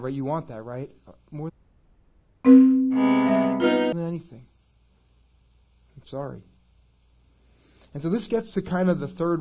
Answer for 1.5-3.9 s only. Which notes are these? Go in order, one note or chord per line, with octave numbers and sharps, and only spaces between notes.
C4 B4
C3 G#3 B3
G3 E5
B3 D#4 F4 B4 F6 G6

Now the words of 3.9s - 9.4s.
than anything. I'm sorry. And so this gets to kind of the third